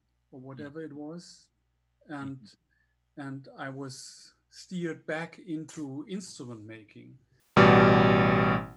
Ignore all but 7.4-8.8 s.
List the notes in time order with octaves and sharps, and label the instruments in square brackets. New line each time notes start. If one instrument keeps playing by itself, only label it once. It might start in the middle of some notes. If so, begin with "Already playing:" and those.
[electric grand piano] A1 B2 G3 D5